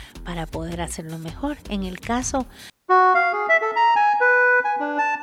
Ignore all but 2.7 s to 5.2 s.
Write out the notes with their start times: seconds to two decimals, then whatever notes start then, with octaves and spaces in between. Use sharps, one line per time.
2.89 F#4
3.15 F5
3.32 G#4
3.49 E5
3.62 A4
3.76 A#5
3.96 G#5
4.21 B4
4.64 G#5
4.80 D4
4.98 A5